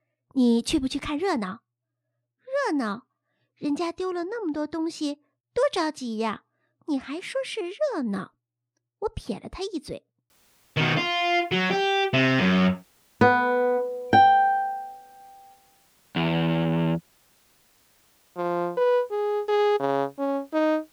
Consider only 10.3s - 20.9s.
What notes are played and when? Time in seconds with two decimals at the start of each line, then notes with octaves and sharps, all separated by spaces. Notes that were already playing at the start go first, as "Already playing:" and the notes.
10.77 B2 D#3
10.97 F4
11.51 F#3
11.71 G4
12.13 C3
12.39 F#2
13.21 B3
14.13 G5
16.16 E2
18.37 F3
18.77 B4
19.11 G#4
19.48 G#4
19.80 C#3
20.19 C#4
20.53 D#4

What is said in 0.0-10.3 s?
你去不去看热闹？热闹？人家丢了那么多东西，多着急呀！你还说是热闹？我撇了他一嘴，